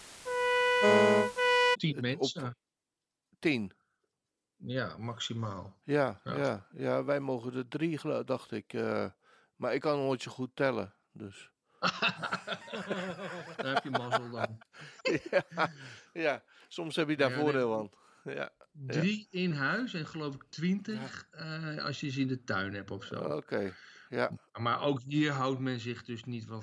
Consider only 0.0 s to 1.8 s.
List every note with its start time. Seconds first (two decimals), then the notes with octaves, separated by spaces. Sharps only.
0.26 B4
0.82 A2 G#3
1.37 B4